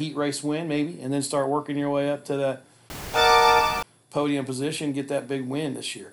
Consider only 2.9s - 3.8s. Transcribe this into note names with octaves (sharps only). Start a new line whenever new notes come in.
A#4 D#5 F#5 A5 D6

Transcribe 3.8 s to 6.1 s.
podium position. Get that big win this year.